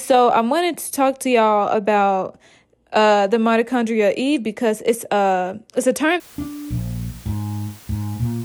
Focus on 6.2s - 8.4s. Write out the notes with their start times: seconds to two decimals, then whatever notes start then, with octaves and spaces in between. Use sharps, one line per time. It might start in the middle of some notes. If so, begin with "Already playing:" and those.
6.38 D4
6.70 A#1
7.26 G#2
7.89 G#2
8.20 A#2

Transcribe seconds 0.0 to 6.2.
so i wanted to talk to y'all about uh, the mitochondria eve because it's a uh, it's a term